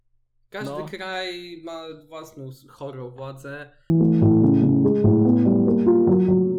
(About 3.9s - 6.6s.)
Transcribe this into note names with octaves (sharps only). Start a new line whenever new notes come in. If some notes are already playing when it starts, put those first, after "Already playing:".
Already playing: E3
A3
A2
C#3
C#3
G#3
A2
B3
G3
A#3
F4
F#3
F#3